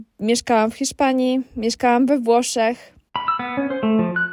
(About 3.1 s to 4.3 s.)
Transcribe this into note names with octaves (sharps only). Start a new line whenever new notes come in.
B5
E6
B3
C#4
C5
A3
F3
F#6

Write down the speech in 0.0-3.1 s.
mieszkałam w Hiszpanii, mieszkałam we Włoszech